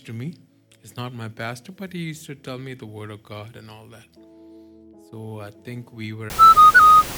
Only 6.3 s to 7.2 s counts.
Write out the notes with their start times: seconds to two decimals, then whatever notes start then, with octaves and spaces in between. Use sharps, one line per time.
6.39 E6
6.57 D#6
6.75 F#6
6.79 D#6